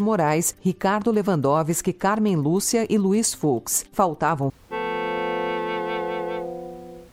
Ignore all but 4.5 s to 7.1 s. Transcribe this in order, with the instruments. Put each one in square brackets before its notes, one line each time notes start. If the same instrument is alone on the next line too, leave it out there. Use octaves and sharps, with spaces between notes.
[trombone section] F3 B3 [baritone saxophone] A3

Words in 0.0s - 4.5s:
Moraes, Ricardo Lewandowski, Carmen Lúcia e Luiz Fux. Faltavam